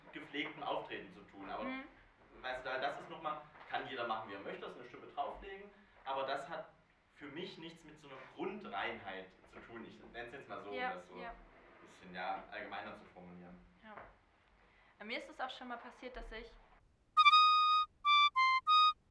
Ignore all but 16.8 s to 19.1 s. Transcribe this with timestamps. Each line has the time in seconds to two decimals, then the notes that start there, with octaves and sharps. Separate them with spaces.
17.17 D#6
17.24 D6
17.31 D#6
18.05 D6
18.36 C6
18.67 D#6